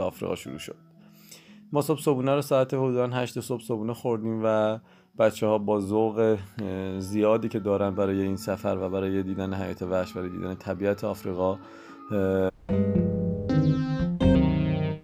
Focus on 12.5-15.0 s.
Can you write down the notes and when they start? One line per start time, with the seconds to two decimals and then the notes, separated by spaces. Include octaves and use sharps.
12.69 G2 G#3 C4
12.95 F#1 E2 F3
13.49 D3 D#3 C4
13.99 F3
14.20 F#1 D#2 C3 F#3 C4 C5
14.35 D2 G2 D#3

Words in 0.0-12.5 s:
آفریقا شروع شد. ما صبح صبحونه رو ساعت حدودا 8 صبح صبحونه خوردیم و بچه ها با ذوق زیادی که دارن برای این سفر و برای دیدن حیات وحش برای دیدن طبیعت آفریقا